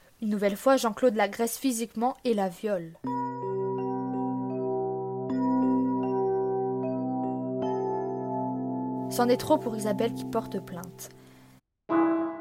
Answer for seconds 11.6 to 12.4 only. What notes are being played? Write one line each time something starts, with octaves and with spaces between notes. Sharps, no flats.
G2 E3 G#3 E4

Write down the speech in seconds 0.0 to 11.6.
Une nouvelle fois, Jean-Claude l'agresse physiquement et la viole. C'en est trop pour Isabelle qui porte plainte.